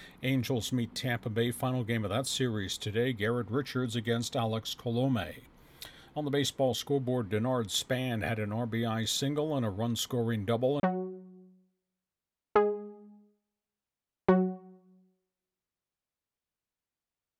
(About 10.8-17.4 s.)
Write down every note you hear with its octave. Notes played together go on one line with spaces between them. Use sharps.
F#3 F#4
G#3 G#4
F#3 F#4